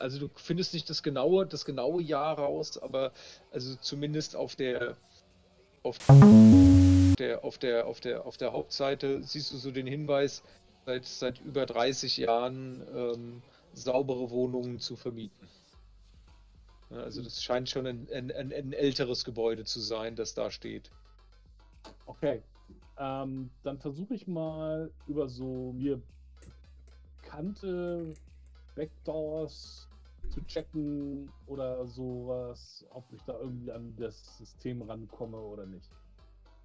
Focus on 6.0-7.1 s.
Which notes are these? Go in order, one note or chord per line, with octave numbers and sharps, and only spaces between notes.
C#3
G#3
A2 A3
F#2 C#4
F2
F#2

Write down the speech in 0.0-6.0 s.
also du findest nicht das genaue, das genaue Jahr raus, aber also zumindest auf der, auf